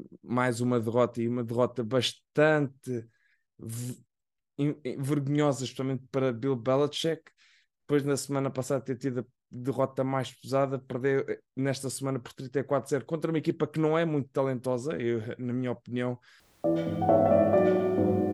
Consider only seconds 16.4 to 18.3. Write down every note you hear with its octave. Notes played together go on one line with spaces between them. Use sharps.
E3 D5
G#2
F#5
G#2 C#5 E5
E5
G#2 D5
F#3 D5
F#3
G#2